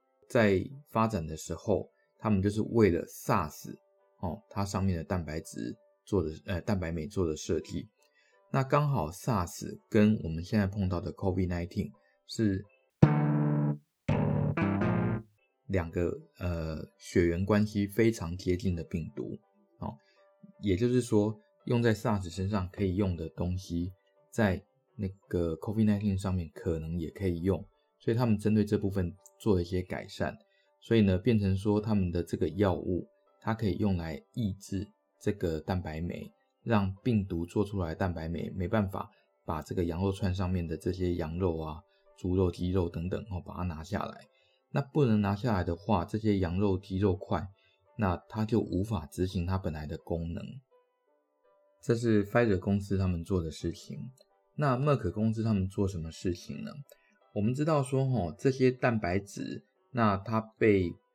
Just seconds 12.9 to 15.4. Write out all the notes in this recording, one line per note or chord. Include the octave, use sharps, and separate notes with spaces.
D3 E3 A3
D1 G1
G2 E3
A#1 G#2 F3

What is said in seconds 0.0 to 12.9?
在发展的时候，他们就是为了 SARS 哦，它上面的蛋白质做的呃蛋白酶做的设计。那刚好 SARS 跟我们现在碰到的 COVID-19 是